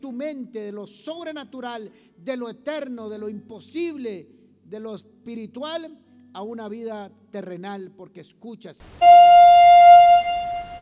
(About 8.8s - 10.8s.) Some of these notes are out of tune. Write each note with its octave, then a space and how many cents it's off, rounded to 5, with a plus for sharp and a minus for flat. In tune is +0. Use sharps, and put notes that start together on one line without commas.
F5 +5